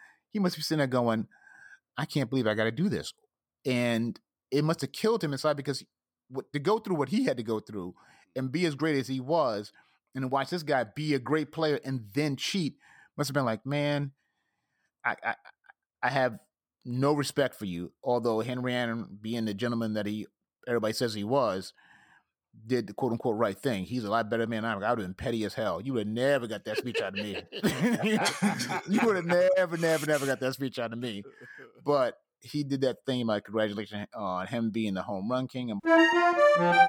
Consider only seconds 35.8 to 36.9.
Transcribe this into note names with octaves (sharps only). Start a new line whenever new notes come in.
E4
A#5
F4
D5
F3
G5